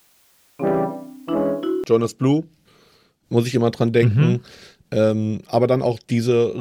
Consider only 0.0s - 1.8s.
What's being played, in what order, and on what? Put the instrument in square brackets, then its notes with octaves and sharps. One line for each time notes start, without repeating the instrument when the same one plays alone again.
[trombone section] C#3 E3 G3 [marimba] C4 D4
[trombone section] E3 G#3 C#4 [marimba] D4 E4
[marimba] E4 F#4